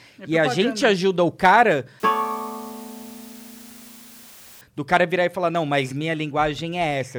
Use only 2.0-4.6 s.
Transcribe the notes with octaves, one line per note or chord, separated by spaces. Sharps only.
A3 B3 C#5 D5